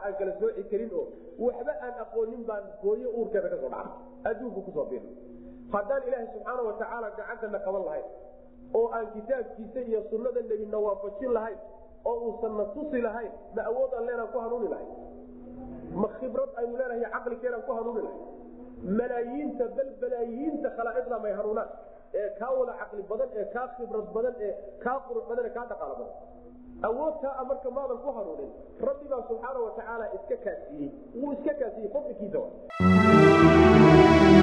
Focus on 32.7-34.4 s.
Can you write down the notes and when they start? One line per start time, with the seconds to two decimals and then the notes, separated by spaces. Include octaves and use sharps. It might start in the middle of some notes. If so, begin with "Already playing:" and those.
Already playing: E5
32.80 F#2
32.95 A3 G4
33.11 D#3
33.26 E4 F#4
33.42 E2
33.58 A3 E4
33.74 D#3
33.90 D#2
34.05 D#2
34.21 G3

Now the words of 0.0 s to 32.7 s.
aan kala sooci karin oo waxba aan aqoonin baan hooyo uurkeeda ka soo dhacay adduunku ku soo bir haddaan ilaaha subxaana watacaala gacantana qaban lahayn oo aan kitaabkiisa iyo sunnada nebina waafajin lahayn oo uusan na tusi lahayn ma awood aan leenaan ku hanuuni lahayn. Ma khibrad aynu leenahay caqlikeenaan ku hanuuni lahayn malaayiinta bal balaayiinta khalaa'iqda may hanuunaan ee kaa wada caqli badan ee kaa khibrad badan ee kaa qurux badan ee kaa dhaqaalo badan. Awoodtaa marka maadan ku hanuunin rabbi baa subxaana watacaala iska kaasiiyey wuu iska kaasiyey fadlikiisa